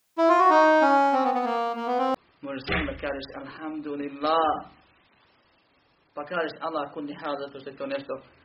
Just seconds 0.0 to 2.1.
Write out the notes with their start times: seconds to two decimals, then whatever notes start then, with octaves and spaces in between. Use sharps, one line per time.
0.18 E4
0.29 F4
0.39 F#4
0.50 D#4
0.82 C#4
1.13 C4
1.24 B3
1.34 B3
1.45 A#3
1.76 A#3
1.87 B3
1.98 C4